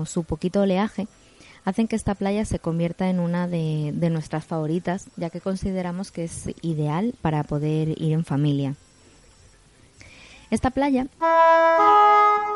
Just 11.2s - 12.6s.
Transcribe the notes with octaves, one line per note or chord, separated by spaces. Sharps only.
E4
G#4